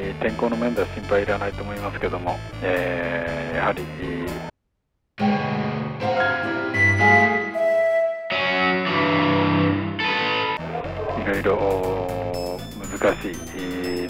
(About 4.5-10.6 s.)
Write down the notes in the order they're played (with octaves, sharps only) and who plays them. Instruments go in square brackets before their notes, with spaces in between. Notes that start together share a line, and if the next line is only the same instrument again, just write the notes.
[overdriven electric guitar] D2 B2 [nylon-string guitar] G#3 C#5 G5
[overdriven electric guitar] C4 A#5 [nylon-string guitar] C5 F5 F#5
[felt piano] F6 G#6
[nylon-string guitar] E4 G4 D5
[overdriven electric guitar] G2 [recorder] B6
[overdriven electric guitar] G#3 A3 [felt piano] G#4 F5 G#5
[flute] E5
[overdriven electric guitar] F#3 C#4
G2 E3
A4 B4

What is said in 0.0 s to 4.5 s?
天候の面では心配いらないと思いますけども、えー、やはり